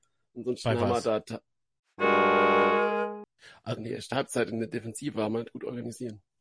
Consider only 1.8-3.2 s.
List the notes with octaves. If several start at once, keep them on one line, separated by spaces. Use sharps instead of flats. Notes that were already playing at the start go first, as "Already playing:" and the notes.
G2 G#3 F#4 A#4